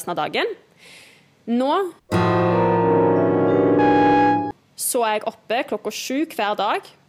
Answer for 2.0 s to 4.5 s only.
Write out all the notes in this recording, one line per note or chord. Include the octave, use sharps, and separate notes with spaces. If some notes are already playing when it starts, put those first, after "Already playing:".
A2 F3 F#4 C5 D#5
B3 A#4 C5 D5 A#5
B2 D3 D#3 C#4
E5
D4 G4 B4
G#5